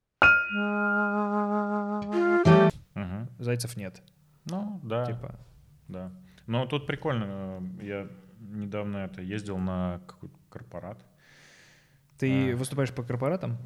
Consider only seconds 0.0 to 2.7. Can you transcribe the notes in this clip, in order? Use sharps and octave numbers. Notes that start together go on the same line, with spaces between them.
F6 D#7
G#3
F4
E3 G3 A3 G4 C#5